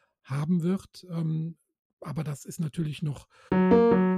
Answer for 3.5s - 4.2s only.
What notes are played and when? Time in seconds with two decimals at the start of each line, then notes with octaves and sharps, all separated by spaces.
3.52 F#3
3.71 A#3
3.91 F#3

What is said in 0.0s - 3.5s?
haben wird. Ähm, aber das ist natürlich noch